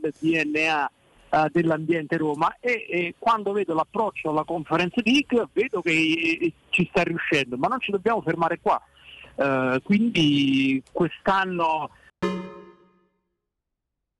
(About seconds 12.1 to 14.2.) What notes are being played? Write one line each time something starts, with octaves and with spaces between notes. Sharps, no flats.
F#3 F4 G#4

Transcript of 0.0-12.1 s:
il DNA eh, dell'ambiente Roma e, e quando vedo l'approccio alla Conference League vedo che eh, ci sta riuscendo, ma non ci dobbiamo fermare qua. Eh, quindi quest'anno